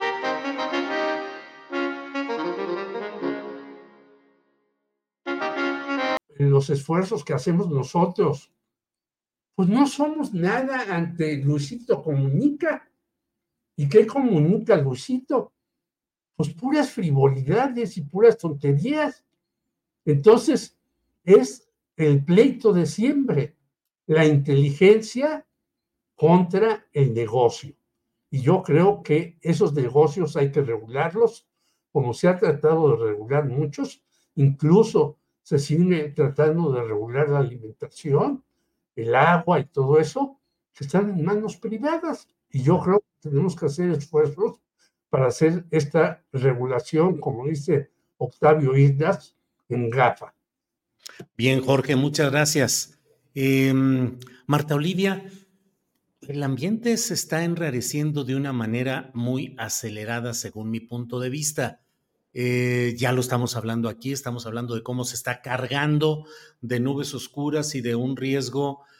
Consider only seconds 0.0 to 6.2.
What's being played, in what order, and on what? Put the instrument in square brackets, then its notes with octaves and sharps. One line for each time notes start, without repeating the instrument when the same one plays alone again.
[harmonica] G4 A#4
C4 D#4
C#4
C4 D#4
C#4 F4
D#4 G4
C#4 F4
C#4
A#3
D#3
F3
G3
F3
G3
A#3
G#3
C#3 F3 G#3
C#4 F4
D#4 G4
C#4 F4
C#4
C4 D#4